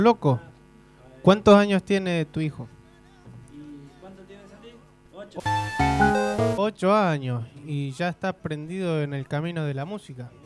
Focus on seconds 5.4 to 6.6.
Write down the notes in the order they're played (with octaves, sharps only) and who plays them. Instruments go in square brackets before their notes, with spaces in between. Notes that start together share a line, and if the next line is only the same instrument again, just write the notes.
[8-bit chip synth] G#2 [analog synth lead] A5
[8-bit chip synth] D2 C#3 C#4 [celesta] F#5 C#7
[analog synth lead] G#3 [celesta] G5 G#5 F#6
[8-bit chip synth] C5
[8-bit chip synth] A2 [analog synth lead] A#3 [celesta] A4 A#4 E5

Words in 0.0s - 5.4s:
loco. ¿Cuántos años tiene tu hijo? ¿Y cuánto tiene Santi? Ocho.